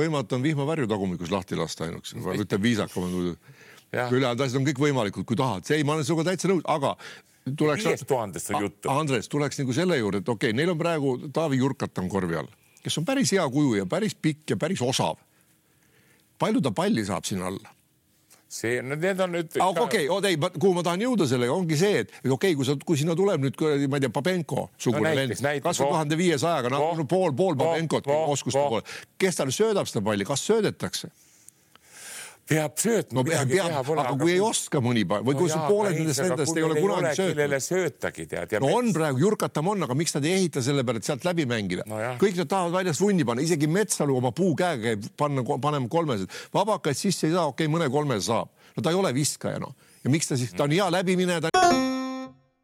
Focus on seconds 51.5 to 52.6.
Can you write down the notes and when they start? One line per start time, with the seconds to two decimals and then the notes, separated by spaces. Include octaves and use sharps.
51.54 F#4
51.62 F4
51.71 C4